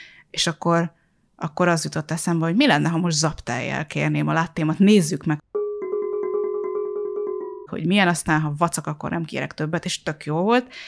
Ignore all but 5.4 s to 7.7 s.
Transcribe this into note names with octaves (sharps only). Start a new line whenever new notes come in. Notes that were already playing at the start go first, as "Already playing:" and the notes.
G#4
F#4
G#4
F#4
G#4
F#4
G#4
F#4
G#4
F#4
G#4
F#4
G#4
F#4
G#4
F#4
F4